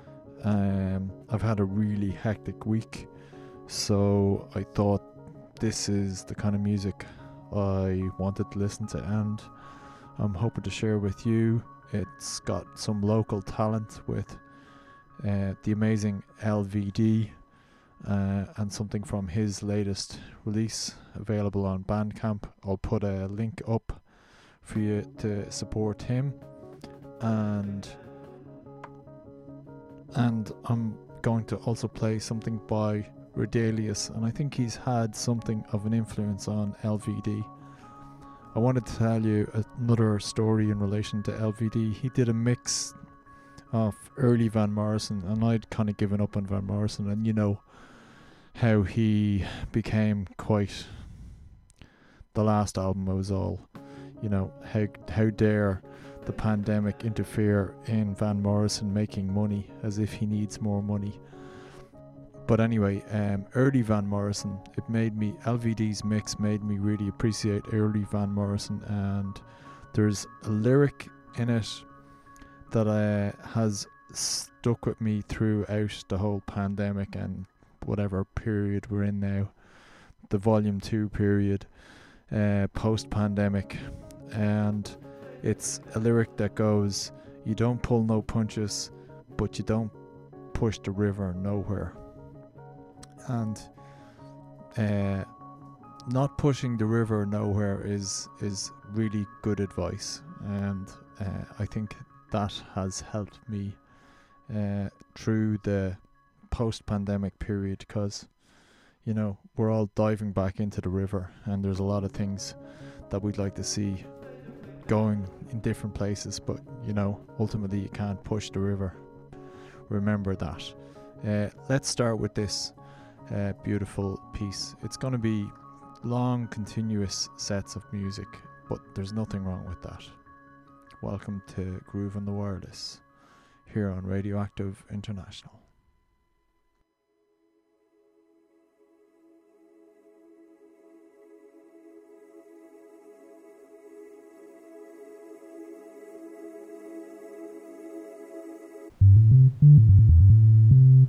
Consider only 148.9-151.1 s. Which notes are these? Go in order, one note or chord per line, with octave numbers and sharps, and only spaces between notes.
G2
A2
C3
D3
A2
G2
A2
E2
G2
A2
C3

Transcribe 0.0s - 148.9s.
Um, I've had a really hectic week, so I thought this is the kind of music I wanted to listen to, and I'm hoping to share with you. It's got some local talent with uh, the amazing LVD uh, and something from his latest release available on Bandcamp. I'll put a link up for you to support him, and and I'm going to also play something by Roedelius, and I think he's had something of an influence on LVD. I wanted to tell you another story in relation to LVD. He did a mix of early Van Morrison, and I'd kind of given up on Van Morrison, and you know how he became quite. The last album was all, you know, how how dare the pandemic interfere in Van Morrison making money as if he needs more money. But anyway, um, early Van Morrison, it made me LVD's mix made me really appreciate early Van Morrison, and there's a lyric in it that uh, has stuck with me throughout the whole pandemic and whatever period we're in now, the volume two period, uh, post pandemic, and it's a lyric that goes, "You don't pull no punches, but you don't push the river nowhere." and uh, not pushing the river nowhere is is really good advice, and uh, I think that has helped me uh, through the post-pandemic period because you know we're all diving back into the river, and there's a lot of things that we'd like to see going in different places, but you know ultimately you can't push the river. Remember that. Uh, let's start with this uh, beautiful piece. It's going to be long, continuous sets of music, but there's nothing wrong with that. Welcome to Groove on the Wireless here on Radioactive International.